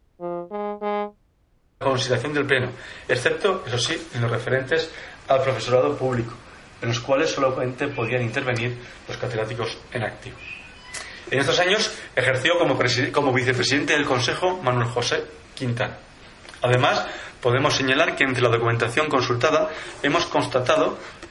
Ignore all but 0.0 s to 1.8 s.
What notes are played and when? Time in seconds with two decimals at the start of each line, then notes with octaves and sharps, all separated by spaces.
0.21 F3
0.51 G#3
0.82 G#3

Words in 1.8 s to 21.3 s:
consideración del Pleno, excepto, eso sí, en los referentes al profesorado público, en los cuales solamente podían intervenir los catedráticos en activo. En estos años ejerció como, vicepresidente del Consejo Manuel José Quintana. Además, podemos señalar que entre la documentación consultada hemos constatado